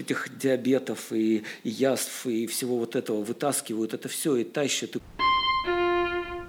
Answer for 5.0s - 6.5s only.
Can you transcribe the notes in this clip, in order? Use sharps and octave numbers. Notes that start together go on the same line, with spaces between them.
C6
F4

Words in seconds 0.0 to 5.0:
этих диабетов и, и яств и всего вот этого вытаскивают это все и тащат, и